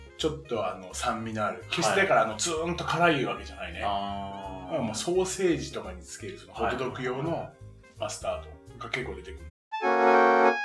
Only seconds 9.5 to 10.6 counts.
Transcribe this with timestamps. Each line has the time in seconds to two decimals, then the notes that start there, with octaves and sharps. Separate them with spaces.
9.73 A5
9.81 A#3 C#4 F#4 A4 G#5
10.07 G#5
10.13 G5
10.45 G#5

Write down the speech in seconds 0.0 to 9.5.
ちょっとあの、酸味のある。決してだから、あの、ツーンと辛いわけじゃないね。あまあもうソーセージとかにつける、そのホはいットドッグ用のマスタードが結構出てくる。